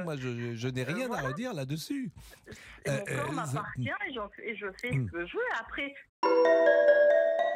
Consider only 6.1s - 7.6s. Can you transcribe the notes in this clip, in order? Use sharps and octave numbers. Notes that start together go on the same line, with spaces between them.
E4 G4 B4 B5
E5
D5
D5
E5
F5